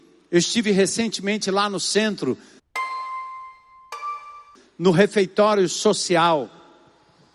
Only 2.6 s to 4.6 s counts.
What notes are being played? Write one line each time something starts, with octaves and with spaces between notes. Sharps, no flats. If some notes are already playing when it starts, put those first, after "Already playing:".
C6
D6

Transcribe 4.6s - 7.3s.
no refeitório social.